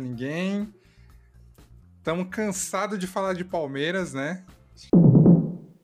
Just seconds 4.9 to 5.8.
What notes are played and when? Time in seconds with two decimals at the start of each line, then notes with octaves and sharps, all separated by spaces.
4.93 E3
5.04 C3
5.15 C#3
5.26 E3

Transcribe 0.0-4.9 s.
ninguém. Estamos cansados de falar de Palmeiras, né?